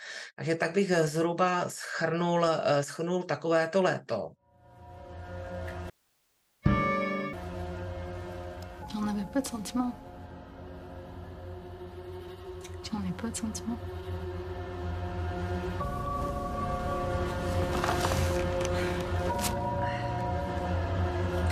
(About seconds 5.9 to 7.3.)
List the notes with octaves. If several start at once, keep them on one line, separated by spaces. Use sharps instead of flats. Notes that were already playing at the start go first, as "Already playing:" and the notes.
D3 G3 A3 C#5 D5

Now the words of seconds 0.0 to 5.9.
Takže tak bych zhruba schrnul, eh, schrnul takovéto léto.